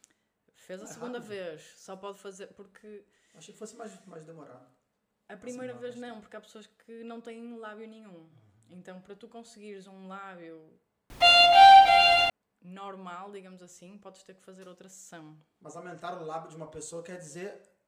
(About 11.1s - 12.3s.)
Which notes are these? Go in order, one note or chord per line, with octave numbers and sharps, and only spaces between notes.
F5
G5
F5